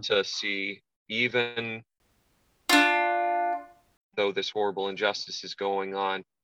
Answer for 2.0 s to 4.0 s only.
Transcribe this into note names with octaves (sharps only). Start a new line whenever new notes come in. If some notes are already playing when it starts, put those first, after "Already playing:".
D4 F4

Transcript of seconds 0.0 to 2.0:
to see even